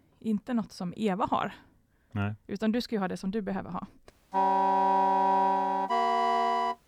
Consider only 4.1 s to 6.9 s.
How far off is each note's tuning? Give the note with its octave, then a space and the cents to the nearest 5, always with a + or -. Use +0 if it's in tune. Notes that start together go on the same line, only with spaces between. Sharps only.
G3 -30 C#4 +0
A#3 +0 G4 -45 B5 +0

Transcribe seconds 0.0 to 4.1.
inte något som Eva har. Nej. Utan du ska ju ha det som du behöver ha.